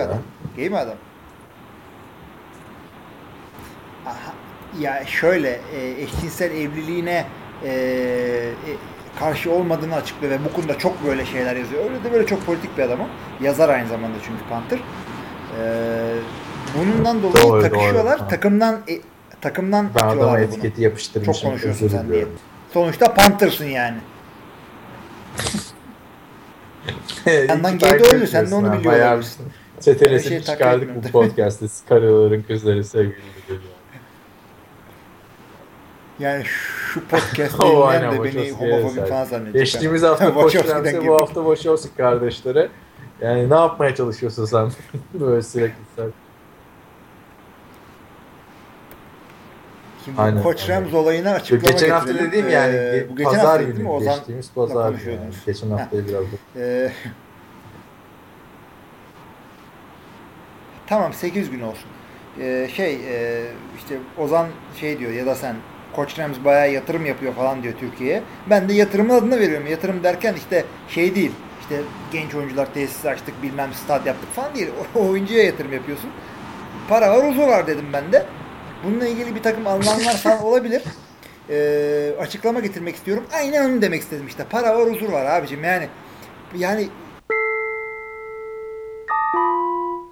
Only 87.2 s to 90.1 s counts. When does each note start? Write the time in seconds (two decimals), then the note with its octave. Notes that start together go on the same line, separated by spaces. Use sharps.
87.30 A4 B6 C7
89.08 A5 D6 D#6 A6 A#6
89.34 F4 B5